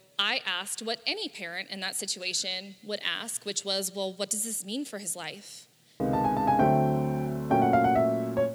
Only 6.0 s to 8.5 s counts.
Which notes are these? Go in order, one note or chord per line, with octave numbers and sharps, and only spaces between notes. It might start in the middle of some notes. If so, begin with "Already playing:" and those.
Already playing: C#2 C3 D#3 G#3 B3
A5
G#5
A5
G#5
D2 D3 F#3 A3 C4 G5
A#2 F#3 A3 C#4 G5
F#5
F5
F#5
E5
C#5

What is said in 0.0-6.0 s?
I asked what any parent in that situation would ask, which was, Well, what does this mean for his life?